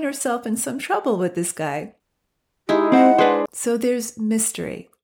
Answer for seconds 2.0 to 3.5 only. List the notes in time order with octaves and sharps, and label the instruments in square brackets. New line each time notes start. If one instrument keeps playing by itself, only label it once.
[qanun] G#3 D#4 E4 [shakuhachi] G4
[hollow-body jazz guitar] C4 C5 [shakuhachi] F#5
[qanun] G#3 D4 [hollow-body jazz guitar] B4 C5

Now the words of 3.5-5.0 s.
So there's mystery.